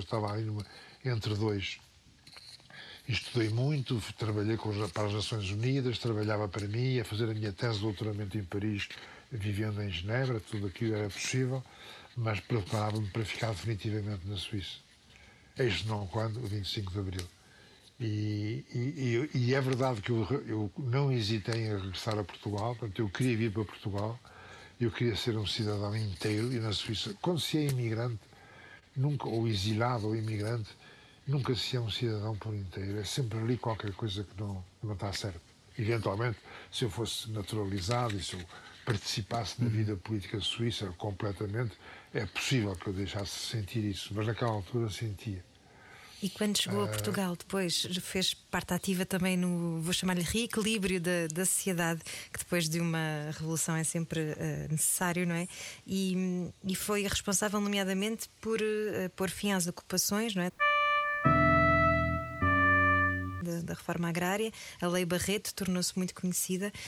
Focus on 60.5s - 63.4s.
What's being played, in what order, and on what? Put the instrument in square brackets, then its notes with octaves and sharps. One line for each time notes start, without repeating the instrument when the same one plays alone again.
[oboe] D5
[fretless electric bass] E1 D3 B3 [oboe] E5
[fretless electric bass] F#2 [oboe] D5